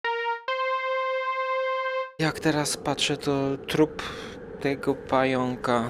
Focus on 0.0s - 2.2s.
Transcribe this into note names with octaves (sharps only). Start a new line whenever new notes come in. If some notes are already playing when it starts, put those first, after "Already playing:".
A#4
C5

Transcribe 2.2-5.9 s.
jak teraz patrzę, to trup tego pająka